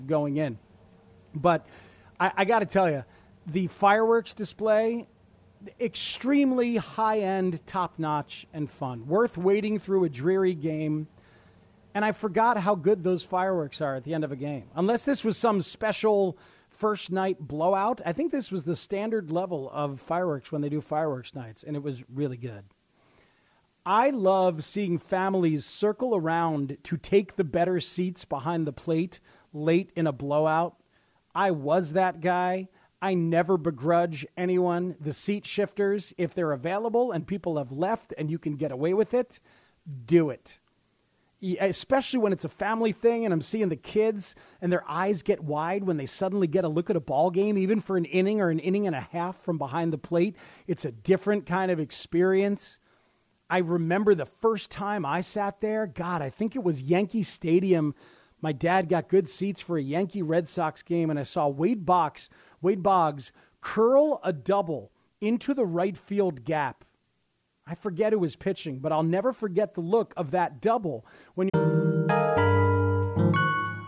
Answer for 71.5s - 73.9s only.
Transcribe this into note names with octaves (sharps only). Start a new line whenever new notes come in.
D#3 E3 G3 A#4
A4 A#4 D#5 F5 G#5
G2 D4 G#4 A#4 B5
G#2 D#3 F3
C#6 F#6